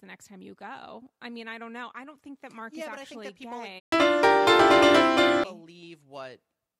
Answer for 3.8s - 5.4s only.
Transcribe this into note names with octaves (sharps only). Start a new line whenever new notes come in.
E4
D4 F4
G4 A#4
F4 A4
E4 G4
D4 F4
D4 F4
C4 E4
D4 F4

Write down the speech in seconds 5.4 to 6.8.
like believe what